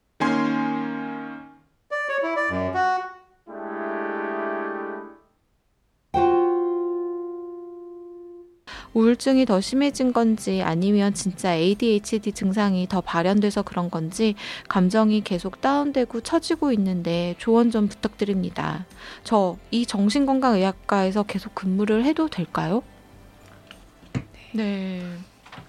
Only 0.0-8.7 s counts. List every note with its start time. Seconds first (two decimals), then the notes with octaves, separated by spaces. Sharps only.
0.20 D#3 A#3 C#4 A#4 G#5 C6
1.91 D5
2.09 C#5
2.23 E4
2.36 D5
2.50 F#2
2.74 F#4
3.49 G#3 A3 D4 E4 G4
6.14 F4 F#4 C5 G5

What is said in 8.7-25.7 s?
우울증이 더 심해진 건지 아니면 진짜 ADHD 증상이 더 발현돼서 그런 건지 감정이 계속 다운되고 처지고 있는데 조언 좀 부탁드립니다. 저 이 정신건강의학과에서 계속 근무를 해도 될까요? 네.